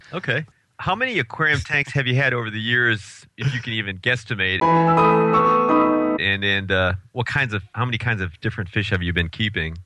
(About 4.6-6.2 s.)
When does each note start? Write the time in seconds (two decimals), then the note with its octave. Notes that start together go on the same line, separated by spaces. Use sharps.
4.61 E3 G#5 B5
4.87 E6
4.97 A3 B5 D#6
5.33 B3 C#6 E6
5.69 D#4 B5 D#6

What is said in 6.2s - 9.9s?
And and uh, what kinds of how many kinds of different fish have you been keeping?